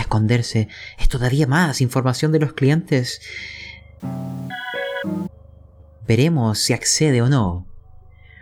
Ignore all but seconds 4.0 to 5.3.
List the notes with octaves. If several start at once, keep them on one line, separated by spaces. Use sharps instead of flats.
F#2 C3
F#5 B5 G#6
B4 C#5
G2 F3 D#4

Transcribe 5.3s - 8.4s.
Veremos si accede o no.